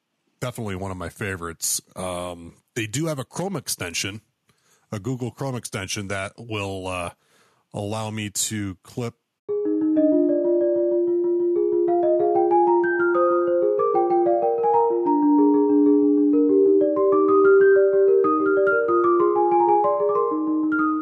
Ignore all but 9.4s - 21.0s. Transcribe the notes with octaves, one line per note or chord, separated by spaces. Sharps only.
G#4
D#4
D#4
D4 D#5
F4
D5
F4
D5
F4
F4
F4
F4
F4
G#4
F4
F4 F5
F4 D#5
G#4 F5
F4 G5
F4 G#5
F4 A#5
F4 G6
F4 F6
C5 D#6
F4
C5
G#4
A#4 D6
F4 G5
F4 G5
D5 F5
A#4 G5
A#4
G#5
A#4 A#5
F4
D4 A#5
D4
G#4
G#4
D4
G#4
D4
D4
A#4
G4
D#4
D5
G4 C6
D#4 D6
G4 D#6
G4 F6
G4 G6
D5
G4
A#4
D#4 D#6
G4
F6
D5
F6
A#4
F4 D#6
F4 D6
G#4 C6
F4 G#5
F4 G#5
A#5
G#4 G#5
D5 C6
G#4
D6
A#4 C6
D#4
D#4
D#4
F6
D#4 D#6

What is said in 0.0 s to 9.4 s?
definitely one of my favorites. Um, they do have a Chrome extension, a Google Chrome extension that will uh, allow me to clip